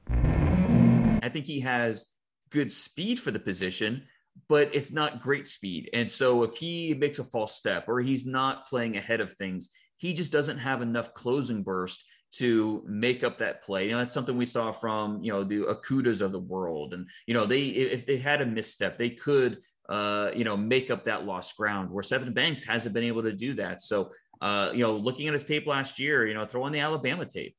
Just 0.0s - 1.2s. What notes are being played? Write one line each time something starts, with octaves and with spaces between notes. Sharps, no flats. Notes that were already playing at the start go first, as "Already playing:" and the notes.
A#1
G1 C2 B2 D#3
E2 D3
F#3
B2 E3 F3 A#3
D1 A3